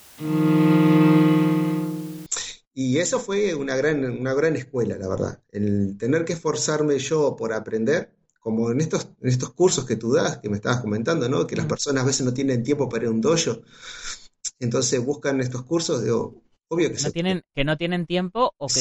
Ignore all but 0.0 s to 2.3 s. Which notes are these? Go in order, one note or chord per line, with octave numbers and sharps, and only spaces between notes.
D#3 F3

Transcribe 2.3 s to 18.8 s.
Y eso fue una gran, una gran escuela, la verdad. El tener que esforzarme yo por aprender, como en estos, en estos cursos que tú das, que me estabas comentando, ¿no? Que las personas a veces no tienen tiempo para ir a un dojo, entonces buscan estos cursos, digo, obvio que no tienen Que no tienen tiempo o que